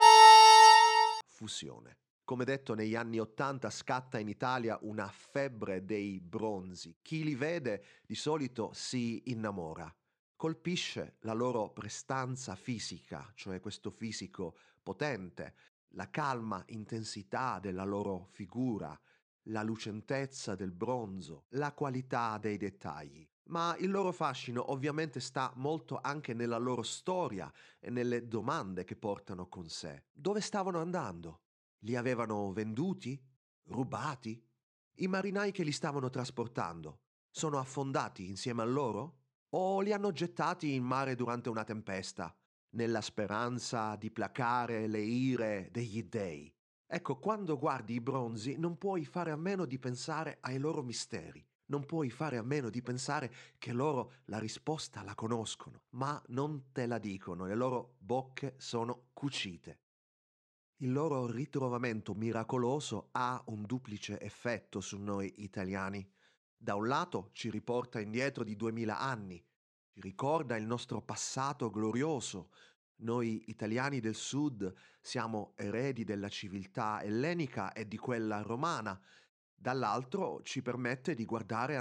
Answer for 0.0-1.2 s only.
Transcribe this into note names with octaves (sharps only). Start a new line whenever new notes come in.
A4 A#5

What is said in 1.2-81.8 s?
fusione. Come detto, negli anni Ottanta scatta in Italia una febbre dei bronzi. Chi li vede di solito si innamora. Colpisce la loro prestanza fisica, cioè questo fisico potente, la calma intensità della loro figura, la lucentezza del bronzo, la qualità dei dettagli. Ma il loro fascino ovviamente sta molto anche nella loro storia e nelle domande che portano con sé. Dove stavano andando? Li avevano venduti? Rubati? I marinai che li stavano trasportando sono affondati insieme a loro? O li hanno gettati in mare durante una tempesta, nella speranza di placare le ire degli dei? Ecco, quando guardi i bronzi non puoi fare a meno di pensare ai loro misteri, non puoi fare a meno di pensare che loro la risposta la conoscono, ma non te la dicono, le loro bocche sono cucite. Il loro ritrovamento miracoloso ha un duplice effetto su noi italiani. Da un lato ci riporta indietro di duemila anni, ci ricorda il nostro passato glorioso, noi italiani del sud siamo eredi della civiltà ellenica e di quella romana, dall'altro ci permette di guardare a